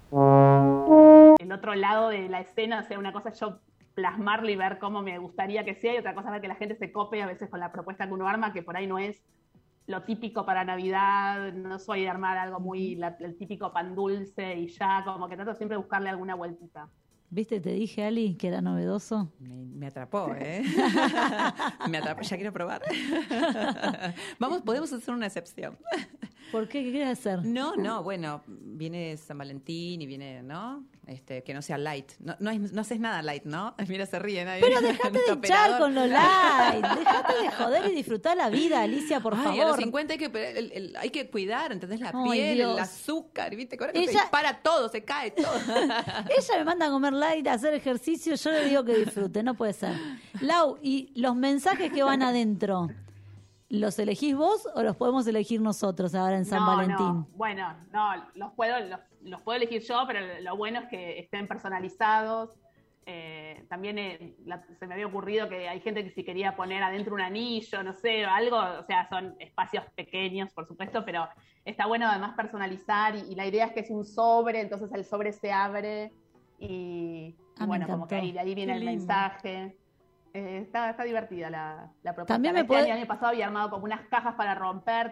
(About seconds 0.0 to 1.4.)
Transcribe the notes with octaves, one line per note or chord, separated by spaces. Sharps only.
C#3
D#4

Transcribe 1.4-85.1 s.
el otro lado de la escena, o sea, una cosa yo plasmarlo y ver cómo me gustaría que sea y otra cosa ver que la gente se cope a veces con la propuesta que uno arma, que por ahí no es lo típico para Navidad, no soy de armar algo muy, la- el típico pan dulce y ya, como que trato siempre de buscarle alguna vueltita. ¿Viste? Te dije, Ali, que era novedoso. Me, me atrapó, ¿eh? me atrapó, ya quiero probar. Vamos, podemos hacer una excepción. ¿Por qué? ¿Qué quieres hacer? No, no, bueno, viene San Valentín y viene, ¿no? Este, que no sea light. No, no, no haces nada light, ¿no? Mira, se ríen ahí. Pero dejate de hinchar con lo light. Dejate de joder y disfrutar la vida, Alicia, por Ay, a los favor. 50 hay que, el- el- hay que cuidar, ¿entendés? La Ay, piel, Dios. el azúcar, ¿viste? Ahora que se dispara todo, se cae todo. Ella me manda a comer light, a hacer ejercicio, yo le digo que disfrute, no puede ser. Lau, ¿y los mensajes que van adentro? ¿Los elegís vos o los podemos elegir nosotros ahora en San No, Valentín? no. Bueno, no, los puedo, los, los puedo elegir yo, pero lo bueno es que estén personalizados. Eh, también eh, la- se me había ocurrido que hay gente que si quería poner adentro un anillo, no sé, algo, o sea, son espacios pequeños, por supuesto, pero está bueno además personalizar y, y la idea es que es un sobre, entonces el sobre se abre y, Ah, bueno, como que ahí, de ahí viene Qué el lindo. mensaje. Eh, está, está divertida la, la propuesta. También me Este puede- año, el año pasado había armado como unas cajas para romper